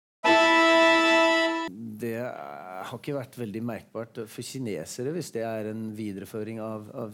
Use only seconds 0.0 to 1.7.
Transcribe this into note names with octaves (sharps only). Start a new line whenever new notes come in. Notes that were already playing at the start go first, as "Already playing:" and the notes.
E4 E5 A5 B5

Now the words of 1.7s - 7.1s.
det, har ikke vært veldig merkbart for kinesere, hvis det er en videreføring av, av